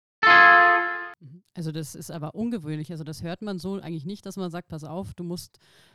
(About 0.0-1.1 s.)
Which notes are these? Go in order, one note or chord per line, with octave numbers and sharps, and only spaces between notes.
F4 G#4 A4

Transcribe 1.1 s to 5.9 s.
Mhm. Also das ist aber ungewöhnlich. Also das hört man so eigentlich nicht, dass man sagt, pass auf, du musst,